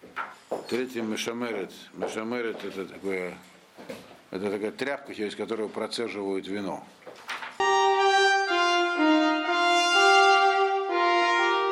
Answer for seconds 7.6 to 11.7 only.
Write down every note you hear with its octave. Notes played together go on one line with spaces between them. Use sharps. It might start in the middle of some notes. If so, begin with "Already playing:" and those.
Already playing: G4 A#5
G5
F4 F5
D#4 F5
F4 F5
G4
F4 A#4
G4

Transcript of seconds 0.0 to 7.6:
третий мешамерет. Мешамерет это такое, это такая тряпка, через которую процеживают вино.